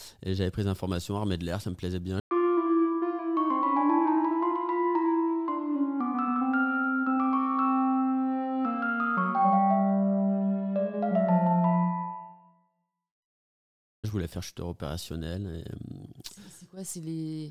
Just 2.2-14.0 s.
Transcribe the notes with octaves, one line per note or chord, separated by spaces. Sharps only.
F4 D6
E4
F4
E4
D#4 C#6
C4 C6
C#4 B5
D4 G#5
E4 A5
D#4 A#5
E4
B5
E4
F4 C6
C6
B5
E4 A#5
D4 C6
C#4
B3 D6
B3
E6
B3
E6
C4
F6
C4 E6
D6
C#6
E6
A#3 E6
F6
D#6
F#3 C#6
G5
G3
F5
E5
G#3 D5
G#3
F5
F#3 E5
F3 A5
A5
B5